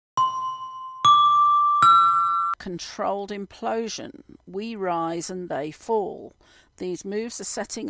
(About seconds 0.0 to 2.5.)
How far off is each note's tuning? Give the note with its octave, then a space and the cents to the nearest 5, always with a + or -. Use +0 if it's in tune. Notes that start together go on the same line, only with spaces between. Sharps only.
C6 -10
D6 +0
E6 +45